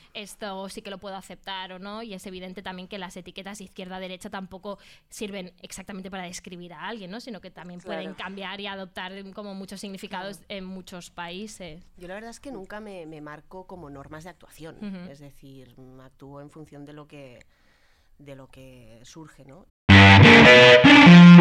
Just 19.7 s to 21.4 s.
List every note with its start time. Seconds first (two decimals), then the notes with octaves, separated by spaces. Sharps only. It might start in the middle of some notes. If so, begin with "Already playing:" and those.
19.90 G2
20.22 D3 A#3
20.45 B4 D#5
20.85 C#4 D4
21.06 F3